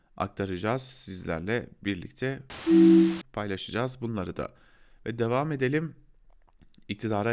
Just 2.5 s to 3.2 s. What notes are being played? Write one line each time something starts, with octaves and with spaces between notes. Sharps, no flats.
F#3 C#4 E4